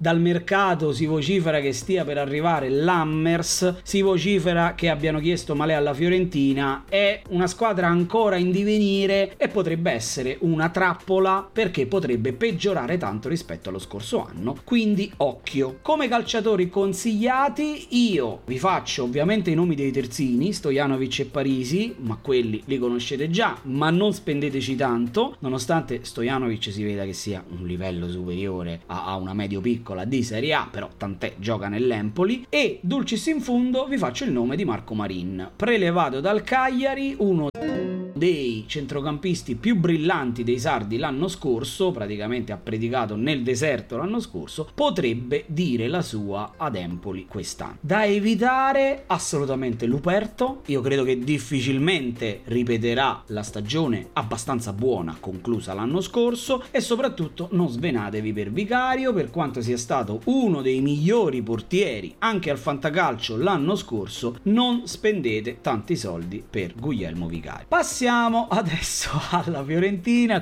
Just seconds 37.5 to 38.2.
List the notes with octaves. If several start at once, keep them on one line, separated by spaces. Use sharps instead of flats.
A#3
D#4
C4
F#3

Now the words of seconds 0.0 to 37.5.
Dal mercato si vocifera che stia per arrivare l'Hammers, si vocifera che abbiano chiesto male alla Fiorentina. È una squadra ancora in divenire e potrebbe essere una trappola perché potrebbe peggiorare tanto rispetto allo scorso anno. Quindi occhio. Come calciatori consigliati, io vi faccio ovviamente i nomi dei terzini, Stojanovic e Parisi, ma quelli li conoscete già, ma non spendeteci tanto, nonostante Stojanovic si veda che sia un livello superiore a, a una medio piccola di Serie A, però tant'è gioca nell'Empoli. E dulcis in fundo vi faccio il nome di Marco Marin, prelevato dal Cagliari, uno